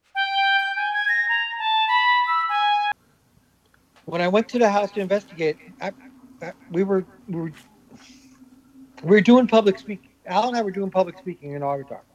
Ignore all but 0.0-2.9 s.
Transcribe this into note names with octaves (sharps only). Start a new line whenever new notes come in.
G5
G6
G#5
G#6
A#6
A#5
A5
B5
E6
G#5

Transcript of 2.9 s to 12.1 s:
When I went to the house to investigate, I, we were we were we were doing public speaking. Al and I were doing public speaking in August.